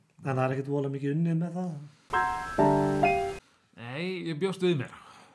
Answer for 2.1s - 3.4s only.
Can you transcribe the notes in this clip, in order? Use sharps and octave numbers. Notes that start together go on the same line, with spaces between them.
F#5 A#5 C6 E6 G6 G#6
D3 G3 E5 A5 A#5
G4 F5 C7 D#7